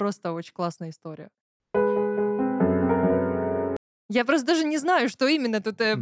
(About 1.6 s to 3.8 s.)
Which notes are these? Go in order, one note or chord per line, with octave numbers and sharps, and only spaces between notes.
G#3 B4
G#3
G#3
C4
F#2 A4
C4
A#4
F#2
B4